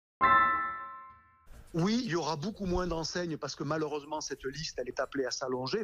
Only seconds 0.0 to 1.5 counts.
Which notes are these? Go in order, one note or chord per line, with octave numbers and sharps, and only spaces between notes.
C6 E6 A6 B6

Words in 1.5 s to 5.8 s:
Oui, il y aura beaucoup moins d'enseignes parce que malheureusement cette liste elle est appelée à s'allonger.